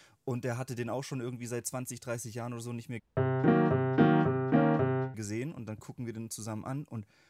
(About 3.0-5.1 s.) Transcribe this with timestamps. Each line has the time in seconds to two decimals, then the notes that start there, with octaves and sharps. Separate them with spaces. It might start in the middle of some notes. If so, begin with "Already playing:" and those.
3.17 C3
3.44 D#3 F#3 A#3
3.71 C3
3.98 D#3 F#3 A#3
4.25 C3
4.52 D#3 A#3 C#4
4.79 C3